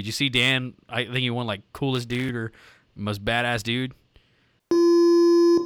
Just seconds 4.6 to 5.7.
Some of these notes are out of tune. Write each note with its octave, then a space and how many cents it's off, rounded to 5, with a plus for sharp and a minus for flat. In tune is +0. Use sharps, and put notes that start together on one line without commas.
F4 -35